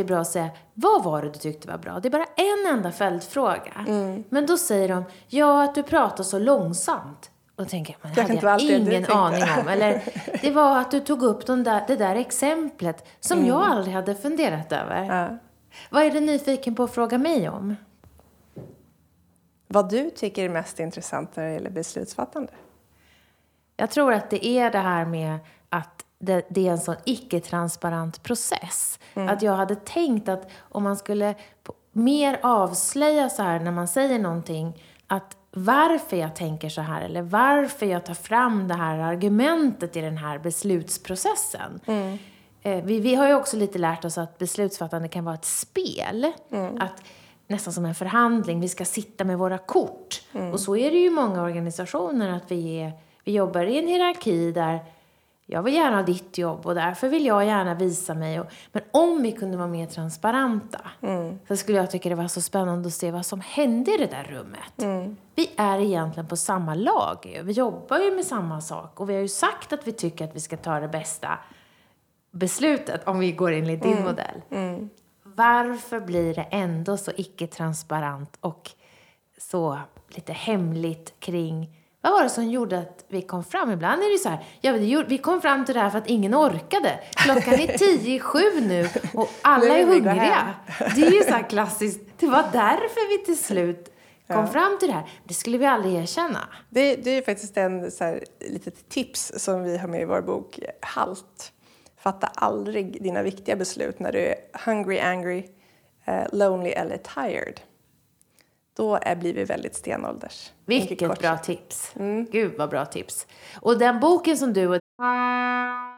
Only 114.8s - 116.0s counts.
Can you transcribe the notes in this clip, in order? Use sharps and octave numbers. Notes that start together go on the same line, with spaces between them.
B3